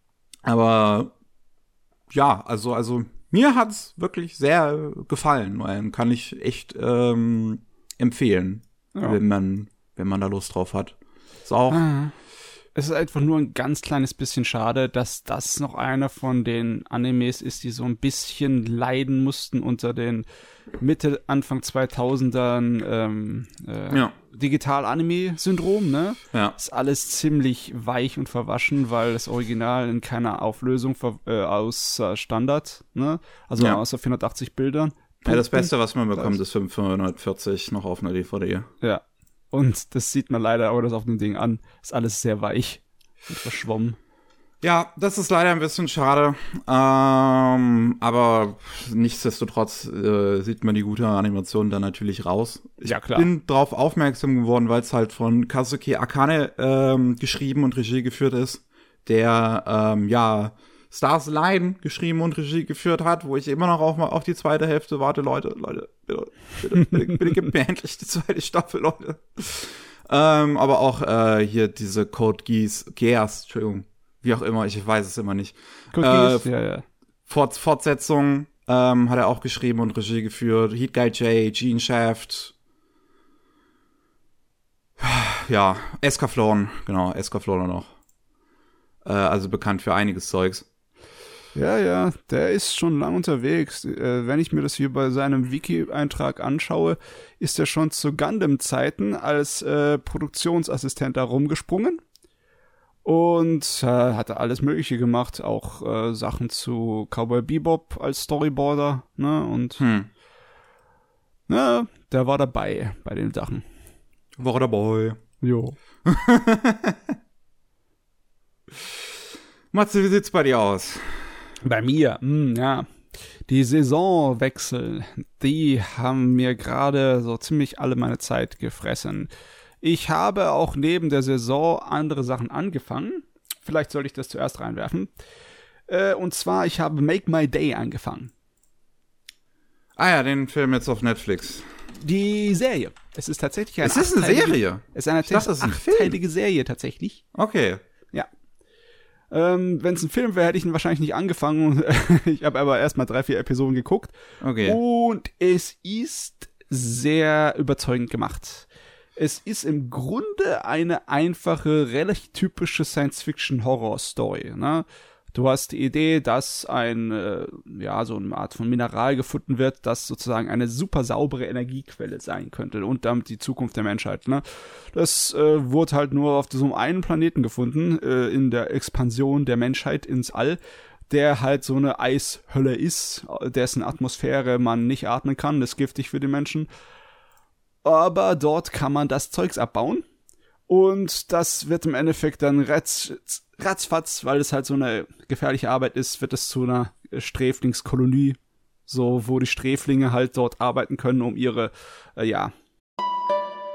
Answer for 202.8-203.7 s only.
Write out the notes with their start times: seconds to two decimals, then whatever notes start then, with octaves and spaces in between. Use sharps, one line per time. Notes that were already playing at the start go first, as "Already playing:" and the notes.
202.99 B5
203.29 D5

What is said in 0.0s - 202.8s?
aber ja, also, also mir hat's wirklich sehr gefallen. Kann ich echt ähm, empfehlen, Ja. wenn man, wenn man da Lust drauf hat. Ist auch, Ah. Es ist einfach nur ein ganz kleines bisschen schade, dass das noch einer von den Animes ist, die so ein bisschen leiden mussten unter den Mitte, Anfang 2000ern ähm, äh, Ja. Digital-Anime-Syndrom, ne? ja. Ist alles ziemlich weich und verwaschen, weil das Original in keiner Auflösung äh, außer Standard, ne? Also Ja. außer 480 Bildern. ja, das. Beste, was man bekommt, ist 540 noch auf einer DVD. Ja. Und das sieht man leider aber das auf dem Ding an. Ist alles sehr weich und verschwommen. Ja, das ist leider ein bisschen schade. Ähm, aber nichtsdestotrotz äh, sieht man die gute Animation dann natürlich raus. Ich Ja, klar. bin drauf aufmerksam geworden, weil es halt von Kazuki Akane ähm, geschrieben und Regie geführt ist, der ähm, ja Stars Line geschrieben und Regie geführt hat, wo ich immer noch auf, auf die zweite Hälfte warte. Leute, Leute, bitte, bitte, bitte, bitte gebt mir endlich die zweite Staffel, Leute. Ähm, aber auch äh, hier diese Code Geass, Geass, Entschuldigung, wie auch immer, ich weiß es immer nicht. Gut, Äh, ja, ja. Fort Fortsetzung ähm, hat er auch geschrieben und Regie geführt. Heat Guy J, Gene Shaft. Ja, Escaflowne, genau, Escaflowne noch. Äh, also bekannt für einiges Zeugs. Ja, ja, der ist schon lang unterwegs. Äh, wenn ich mir das hier bei seinem Wiki-Eintrag anschaue, ist er schon zu Gundam-Zeiten als äh, Produktionsassistent da rumgesprungen. Und äh, hat er alles Mögliche gemacht, auch äh, Sachen zu Cowboy Bebop als Storyboarder, ne? Und Hm. ne, der war dabei bei den Sachen. War dabei. Jo. Matze, wie sieht's bei dir aus? Bei mir, hm, ja. Die Saisonwechsel, die haben mir gerade so ziemlich alle meine Zeit gefressen. Ich habe auch neben der Saison andere Sachen angefangen. Vielleicht sollte ich das zuerst reinwerfen. Äh, und zwar, ich habe Make My Day angefangen. Ah ja, den Film jetzt auf Netflix. Die Serie. Es ist tatsächlich eine Es ist eine Serie. Es ist eine dachte, das ist ein Film. achtteilige Serie tatsächlich. Okay. Ähm, Wenn es ein Film wäre, hätte ich ihn wahrscheinlich nicht angefangen. ich habe aber erst mal drei, vier Episoden geguckt. Okay. Und es ist sehr überzeugend gemacht. Es ist im Grunde eine einfache, relativ typische Science-Fiction-Horror-Story. Ne? Du hast die Idee, dass ein, äh, ja, so eine Art von Mineral gefunden wird, das sozusagen eine super saubere Energiequelle sein könnte und damit die Zukunft der Menschheit. Ne? Das äh, wurde halt nur auf so einem Planeten gefunden, äh, in der Expansion der Menschheit ins All der halt so eine Eishölle ist, dessen Atmosphäre man nicht atmen kann, das ist giftig für die Menschen. Aber dort kann man das Zeugs abbauen. Und das wird im Endeffekt dann ratz, ratzfatz, weil es halt so eine gefährliche Arbeit ist, wird es zu einer Sträflingskolonie. So, wo die Sträflinge halt dort arbeiten können, um ihre, äh, ja,